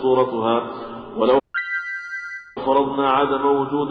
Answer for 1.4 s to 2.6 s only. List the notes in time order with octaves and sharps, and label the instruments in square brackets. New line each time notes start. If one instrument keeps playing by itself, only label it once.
[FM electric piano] F6 G6 B6